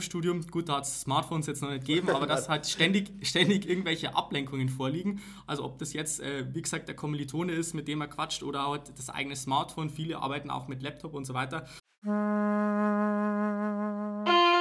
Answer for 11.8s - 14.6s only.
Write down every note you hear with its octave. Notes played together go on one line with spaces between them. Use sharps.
G#3
F4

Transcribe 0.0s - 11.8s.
Studium. Gut, da hat es Smartphones jetzt noch nicht gegeben, aber dass halt ständig, ständig irgendwelche Ablenkungen vorliegen. Also ob das jetzt, äh, wie gesagt, der Kommilitone ist, mit dem er quatscht oder halt das eigene Smartphone. Viele arbeiten auch mit Laptop und so weiter.